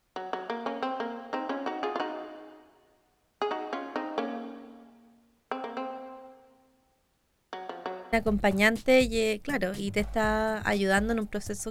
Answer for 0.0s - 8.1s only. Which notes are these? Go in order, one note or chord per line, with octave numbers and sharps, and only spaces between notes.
F#3
F#3
A#3
A#3 C#4
C4
A#3
C4 D#4
C#4 F4
D#4 F#4
F4 G#4
F4
D#4 F#4
G#4
D#4 F#4
C#4 F4
C4 D#4
A#3 C#4
C4
A#3
C4
F#3
F3
F#3